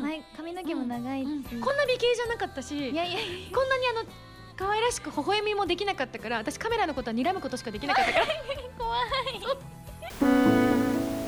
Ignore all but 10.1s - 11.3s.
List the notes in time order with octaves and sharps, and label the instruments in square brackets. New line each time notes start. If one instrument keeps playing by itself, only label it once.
[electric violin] B3 [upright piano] C#4
[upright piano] A2
C#4
E4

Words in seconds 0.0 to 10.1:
前髪の毛も長いし、う。んこんな美形じゃなかったしいやいや。こんなにあの可愛らしく微笑みもできなかったから私カメラのことは睨むことしかできなかったから。怖い。